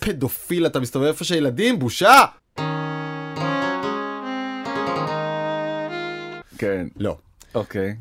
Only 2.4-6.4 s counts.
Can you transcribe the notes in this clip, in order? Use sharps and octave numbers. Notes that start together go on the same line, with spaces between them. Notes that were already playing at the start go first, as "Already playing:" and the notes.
D#3 C#4
D#3 F3 C#4
F#3
G#3 C#4
C4
A#3 C#4
G#3
F3
D#3
D#3 D#4
F4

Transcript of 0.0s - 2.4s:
פדופיל, אתה מסתובב איפה שילדים, בושה!